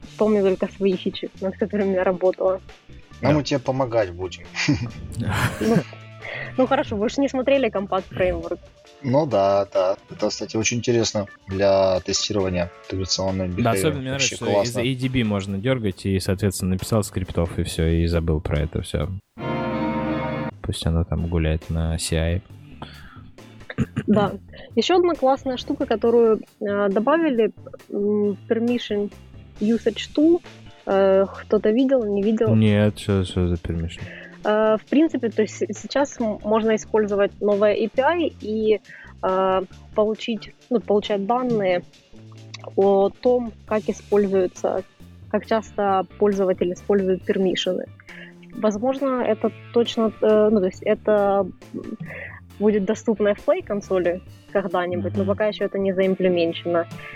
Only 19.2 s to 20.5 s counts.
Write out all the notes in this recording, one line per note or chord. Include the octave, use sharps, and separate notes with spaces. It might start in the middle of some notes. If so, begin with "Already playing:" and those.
D2 C3 D#3 A#3 F4
D#4
D#4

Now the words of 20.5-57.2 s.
Пусть оно там гуляет на CI. Да. Еще одна классная штука, которую э, добавили, м, Permission Usage Tool. Э, кто-то видел, не видел? Нет, что, что за permission? Э, В принципе, то есть сейчас можно использовать новое API и э, получить, ну, получать данные о том, как используются, как часто пользователь использует пермишины. Возможно, это точно, ну, то есть это будет доступно в Play консоли когда-нибудь, но пока еще это не заимплементировано.